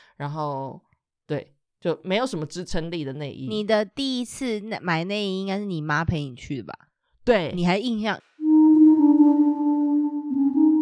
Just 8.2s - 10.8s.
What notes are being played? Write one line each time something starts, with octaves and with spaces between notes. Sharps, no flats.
D#4
E4
D#4
D4
D4
D4
C4
C#4
D#4